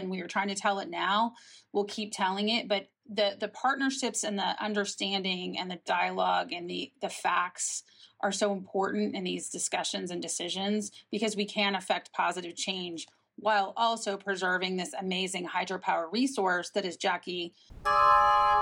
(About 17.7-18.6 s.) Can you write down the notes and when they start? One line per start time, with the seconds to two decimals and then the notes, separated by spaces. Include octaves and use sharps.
17.85 G#4 D5 G#5 C6 D6 E6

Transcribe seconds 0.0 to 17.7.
and we are trying to tell it now. We'll keep telling it, but the the partnerships and the understanding and the dialogue and the the facts are so important in these discussions and decisions because we can affect positive change while also preserving this amazing hydropower resource that, as Jackie